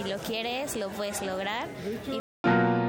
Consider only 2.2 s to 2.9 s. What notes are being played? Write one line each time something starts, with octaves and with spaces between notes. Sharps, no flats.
B2 F#3 A#3 F4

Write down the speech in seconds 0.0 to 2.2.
lo quieres lo puedes lograr y